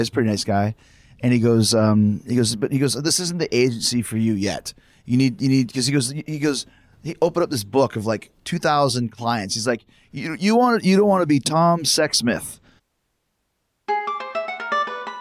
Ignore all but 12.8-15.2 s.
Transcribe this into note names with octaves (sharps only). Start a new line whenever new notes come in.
G#4
D6
C5
E5
F#5
A#4
D5
B4
B5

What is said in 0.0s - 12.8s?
He's a pretty nice guy. And he goes, um, he goes, but he goes, this isn't the agency for you yet. You need, you need, because he goes, he goes, he opened up this book of like 2,000 clients. He's like, you, you want, you don't want to be Tom Sexsmith.